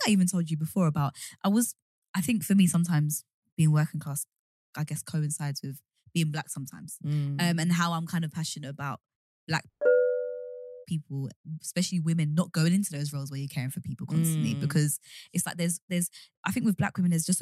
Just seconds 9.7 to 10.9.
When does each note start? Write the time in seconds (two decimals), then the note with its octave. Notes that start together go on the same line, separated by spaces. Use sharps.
9.81 B4 D5